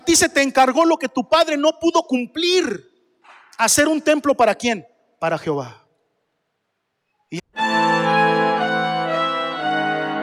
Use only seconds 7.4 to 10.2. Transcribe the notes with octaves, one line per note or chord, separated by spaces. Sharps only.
E3 A3 C4 A5
G#5
E3 C4 F#5
E5
D#3 G#3 C#4 F#5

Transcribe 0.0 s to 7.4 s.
ti se te encargó lo que tu padre no pudo cumplir. Hacer un templo para quién? Para Jehová. Y